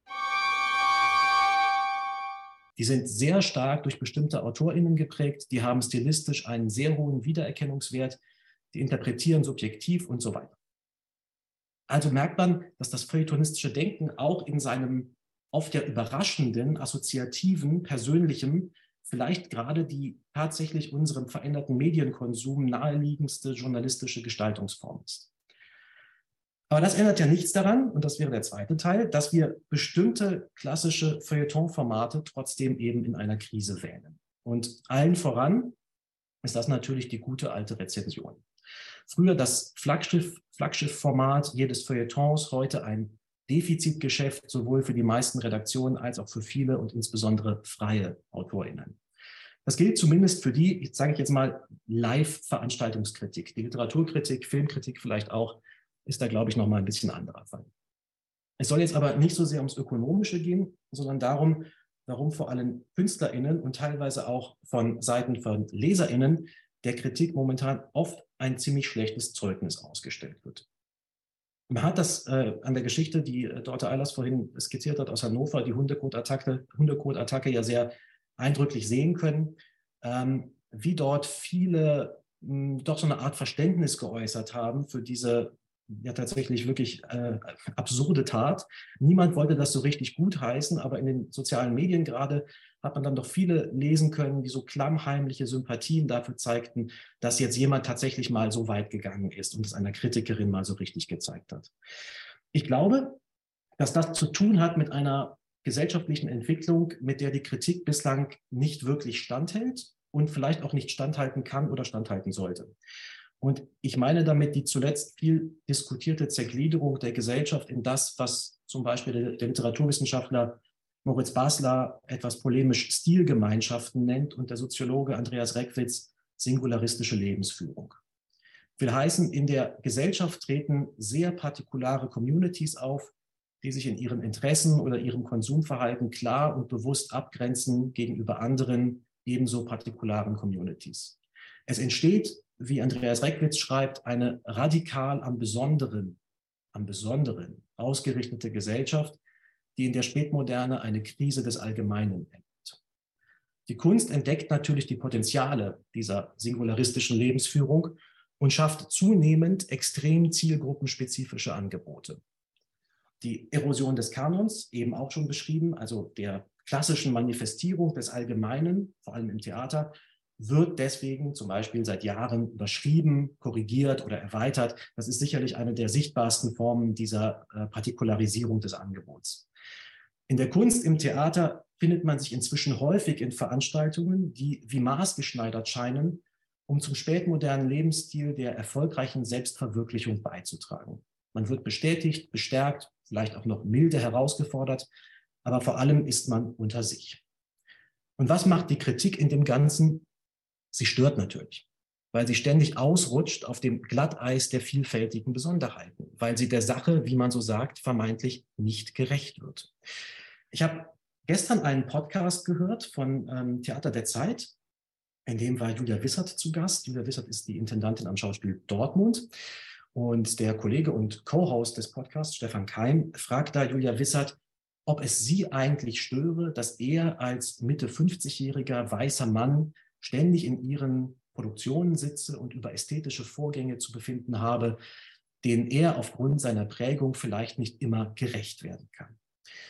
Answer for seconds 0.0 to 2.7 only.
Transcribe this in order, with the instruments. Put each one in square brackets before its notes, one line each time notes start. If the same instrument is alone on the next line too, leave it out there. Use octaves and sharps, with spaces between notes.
[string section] G5 C#6 D6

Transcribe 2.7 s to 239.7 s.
Die sind sehr stark durch bestimmte AutorInnen geprägt, die haben stilistisch einen sehr hohen Wiedererkennungswert, die interpretieren subjektiv und so weiter. Also merkt man, dass das feuilletonistische Denken auch in seinem oft ja überraschenden, assoziativen, persönlichen, vielleicht gerade die tatsächlich unserem veränderten Medienkonsum naheliegendste journalistische Gestaltungsform ist. Aber das ändert ja nichts daran, und das wäre der zweite Teil, dass wir bestimmte klassische Feuilleton-Formate trotzdem eben in einer Krise wählen. Und allen voran ist das natürlich die gute alte Rezension. Früher das Flaggschiff, Flaggschiff-Format jedes Feuilletons, heute ein Defizitgeschäft, sowohl für die meisten Redaktionen als auch für viele und insbesondere freie AutorInnen. Das gilt zumindest für die, sage ich jetzt mal, Live-Veranstaltungskritik. Die Literaturkritik, Filmkritik vielleicht auch, ist da, glaube ich, nochmal ein bisschen anderer Fall. Es soll jetzt aber nicht so sehr ums Ökonomische gehen, sondern darum, warum vor allem KünstlerInnen und teilweise auch von Seiten von LeserInnen der Kritik momentan oft ein ziemlich schlechtes Zeugnis ausgestellt wird. Man hat das äh, an der Geschichte, die äh, Dorte Eilers vorhin skizziert hat aus Hannover, die Hundekot-Attacke Hundekot -Attacke ja sehr eindrücklich sehen können, ähm, wie dort viele mh, doch so eine Art Verständnis geäußert haben für diese ja tatsächlich wirklich äh, absurde Tat. Niemand wollte das so richtig gutheißen, aber in den sozialen Medien gerade hat man dann doch viele lesen können, die so klammheimliche Sympathien dafür zeigten, dass jetzt jemand tatsächlich mal so weit gegangen ist und es einer Kritikerin mal so richtig gezeigt hat. Ich glaube, dass das zu tun hat mit einer gesellschaftlichen Entwicklung, mit der die Kritik bislang nicht wirklich standhält und vielleicht auch nicht standhalten kann oder standhalten sollte. Und ich meine damit die zuletzt viel diskutierte Zergliederung der Gesellschaft in das, was zum Beispiel der, der Literaturwissenschaftler Moritz Basler etwas polemisch Stilgemeinschaften nennt und der Soziologe Andreas Reckwitz singularistische Lebensführung. Will heißen, in der Gesellschaft treten sehr partikulare Communities auf, die sich in ihren Interessen oder ihrem Konsumverhalten klar und bewusst abgrenzen gegenüber anderen ebenso partikularen Communities. Es entsteht wie Andreas Reckwitz schreibt, eine radikal am Besonderen, am Besonderen ausgerichtete Gesellschaft, die in der Spätmoderne eine Krise des Allgemeinen nennt. Die Kunst entdeckt natürlich die Potenziale dieser singularistischen Lebensführung und schafft zunehmend extrem zielgruppenspezifische Angebote. Die Erosion des Kanons, eben auch schon beschrieben, also der klassischen Manifestierung des Allgemeinen, vor allem im Theater, wird deswegen zum Beispiel seit Jahren überschrieben, korrigiert oder erweitert. Das ist sicherlich eine der sichtbarsten Formen dieser äh, Partikularisierung des Angebots. In der Kunst, im Theater findet man sich inzwischen häufig in Veranstaltungen, die wie maßgeschneidert scheinen, um zum spätmodernen Lebensstil der erfolgreichen Selbstverwirklichung beizutragen. Man wird bestätigt, bestärkt, vielleicht auch noch milde herausgefordert, aber vor allem ist man unter sich. Und was macht die Kritik in dem Ganzen? Sie stört natürlich, weil sie ständig ausrutscht auf dem Glatteis der vielfältigen Besonderheiten, weil sie der Sache, wie man so sagt, vermeintlich nicht gerecht wird. Ich habe gestern einen Podcast gehört von ähm, Theater der Zeit, in dem war Julia Wissert zu Gast. Julia Wissert ist die Intendantin am Schauspiel Dortmund. Und der Kollege und Co-Host des Podcasts, Stefan Keim, fragt da Julia Wissert, ob es sie eigentlich störe, dass er als Mitte 50-jähriger weißer Mann ständig in ihren Produktionen sitze und über ästhetische Vorgänge zu befinden habe, denen er aufgrund seiner Prägung vielleicht nicht immer gerecht werden kann.